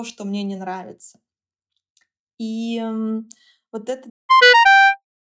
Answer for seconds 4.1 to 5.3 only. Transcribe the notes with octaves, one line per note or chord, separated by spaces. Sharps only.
C6
B4
A#5
G5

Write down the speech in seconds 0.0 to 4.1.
что мне не нравится. И э, вот это,